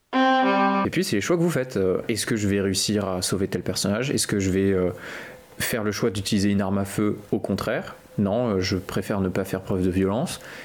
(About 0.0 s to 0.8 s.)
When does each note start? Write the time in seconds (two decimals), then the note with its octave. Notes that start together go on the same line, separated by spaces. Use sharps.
0.13 C4
0.45 G3